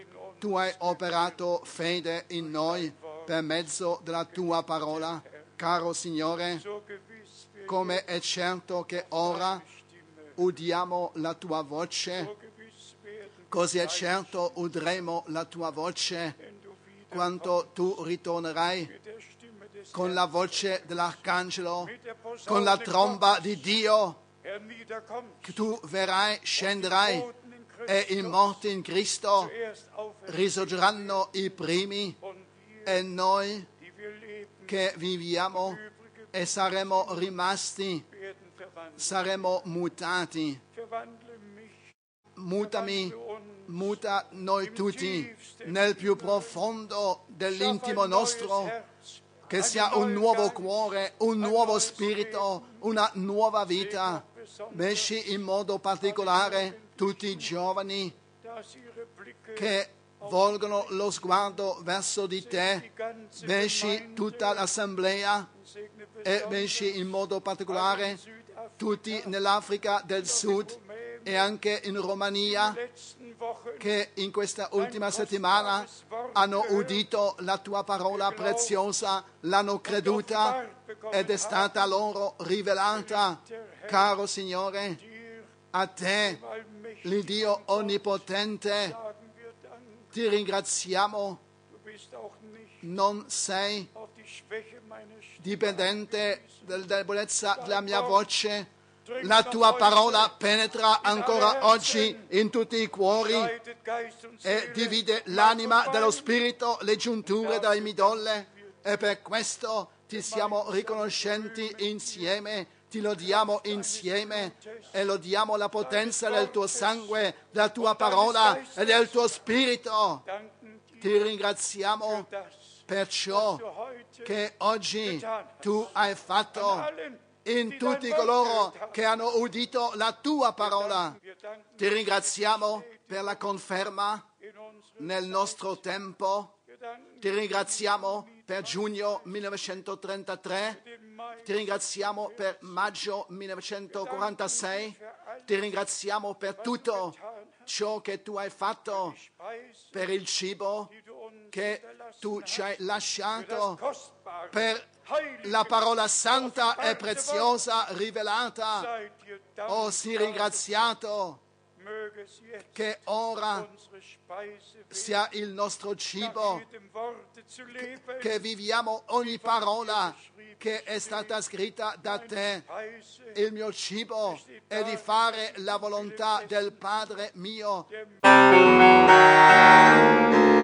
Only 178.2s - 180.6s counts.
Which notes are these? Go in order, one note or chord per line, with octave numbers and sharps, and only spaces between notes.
C3 G3
F#3
E2
F#3
D#3 F#3
D#2 F#3
D2 A#3
D2